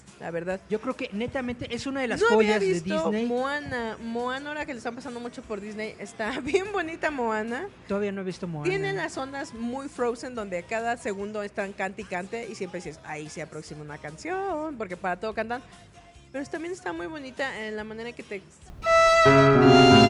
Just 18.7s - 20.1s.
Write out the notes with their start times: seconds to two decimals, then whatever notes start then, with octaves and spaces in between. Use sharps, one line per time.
18.86 E5
19.25 C#3
19.55 B2
19.65 C3 F5
19.91 A2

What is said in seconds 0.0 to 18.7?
la verdad. Yo creo que netamente es una de las no joyas había de Disney. Moana. Moana, ahora que le están pasando mucho por Disney, está bien bonita Moana. Todavía no he visto Moana. Tiene las zonas muy frozen donde cada segundo están cante y cante y siempre dices, ahí se aproxima una canción, porque para todo cantan. Pero también está muy bonita en la manera en que te